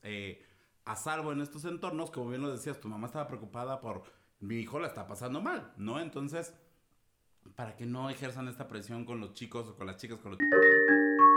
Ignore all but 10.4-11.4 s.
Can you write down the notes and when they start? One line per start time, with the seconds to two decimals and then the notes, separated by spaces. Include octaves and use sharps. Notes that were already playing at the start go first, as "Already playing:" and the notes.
Already playing: D4 A#6
10.52 G4 A#4 C#5 A6
10.62 A#6
10.72 A6
10.88 D4 G#6
11.19 C#6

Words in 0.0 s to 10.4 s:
eh, a salvo en estos entornos, como bien lo decías, tu mamá estaba preocupada por mi hijo la está pasando mal, ¿no? Entonces, para que no ejerzan esta presión con los chicos o con las chicas, con los